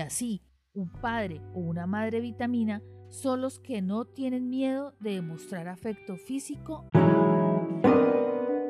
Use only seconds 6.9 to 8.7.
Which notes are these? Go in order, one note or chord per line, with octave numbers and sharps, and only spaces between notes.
E3 F#3 G#3 C#4 D#4 E4
B3 C4 D4 A#4 D#5